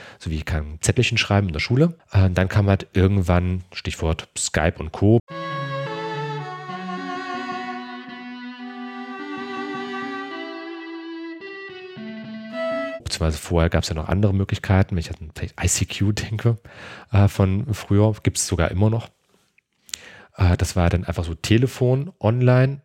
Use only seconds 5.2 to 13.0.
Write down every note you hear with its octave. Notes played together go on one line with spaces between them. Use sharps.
E3 C#5
D3
C#3
E3 A4
D3
F#4
F#3
C#4
C#4
B3
B3
B3
G4
D4
B3
D4
B3
C#4
E4
G4
F#4
A3
A3
B3 E5
C#4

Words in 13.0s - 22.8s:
Beziehungsweise vorher gab es ja noch andere Möglichkeiten. Wenn ich an vielleicht ICQ denke äh, von früher, gibt es sogar immer noch. Äh, das war dann einfach so Telefon online.